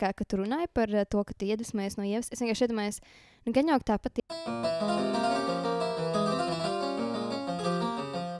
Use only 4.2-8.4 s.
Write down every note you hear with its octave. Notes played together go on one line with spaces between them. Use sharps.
E4
A#2
E3 E4
G#3
F4
C3
A#3 G4
F4
C#4 G4
F3
A#3
E4
E3
G#3 G#4
C4 G4
F4
E3 E4
E4
G3 F4
C#4
A#2
G#3
C#4
F3
G#4
F3 G4
A#3
C#3
F3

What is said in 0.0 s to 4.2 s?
kā, tu runāji par to, ka tu iedvesmojies no ievas, es vienkārši iedomājos, Nu, gan jau tāpat